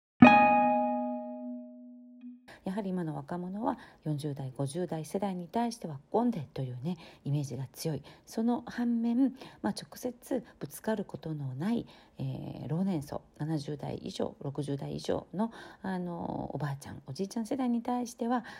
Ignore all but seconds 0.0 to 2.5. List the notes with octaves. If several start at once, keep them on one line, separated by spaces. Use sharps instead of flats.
B3 D#5 G#5